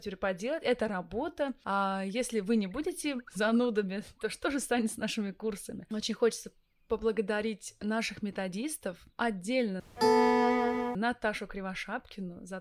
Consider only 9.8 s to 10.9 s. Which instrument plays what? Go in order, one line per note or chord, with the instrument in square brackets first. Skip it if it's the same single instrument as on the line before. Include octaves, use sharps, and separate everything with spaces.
[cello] B3 [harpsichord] A4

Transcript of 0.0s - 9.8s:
теперь поделать, это работа. А если вы не будете занудами, то что же станет с нашими курсами? Очень хочется поблагодарить наших методистов, отдельно